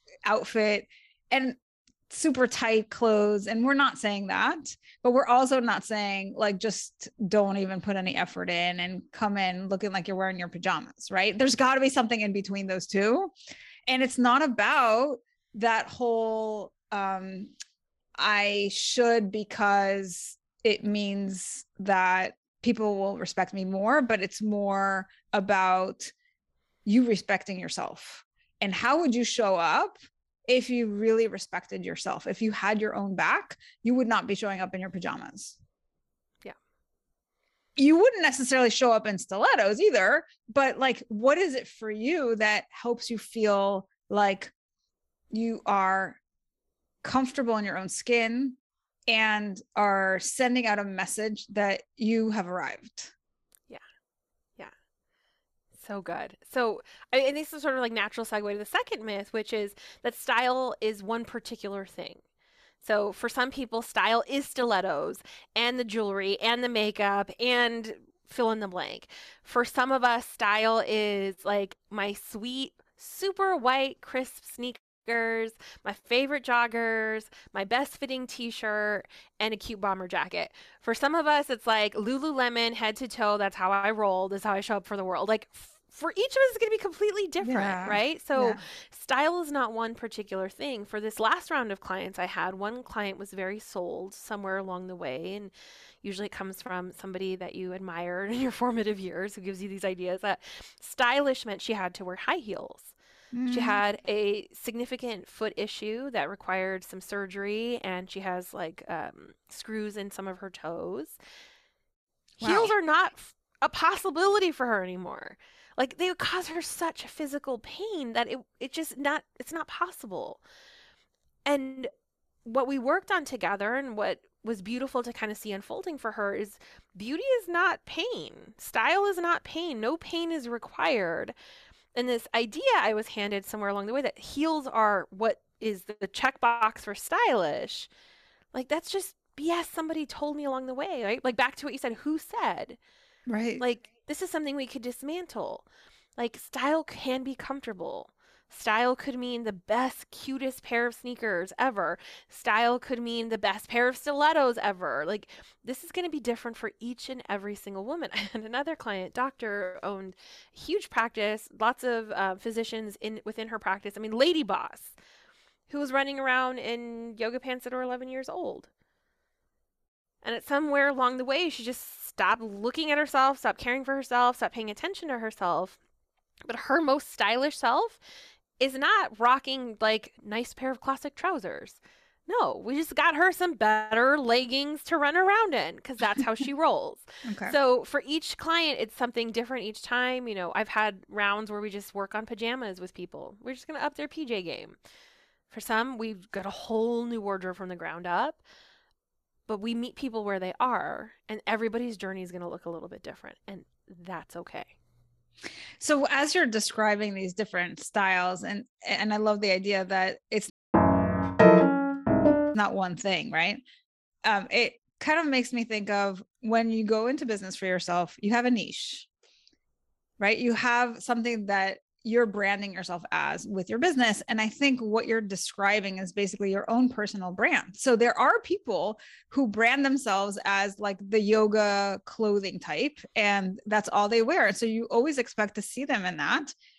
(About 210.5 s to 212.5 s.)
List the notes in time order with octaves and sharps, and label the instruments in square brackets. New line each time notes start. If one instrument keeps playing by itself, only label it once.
[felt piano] A1 F#2
F3 F#3 E4 A4 A#4 D#5
C#4
C2 G#2
D4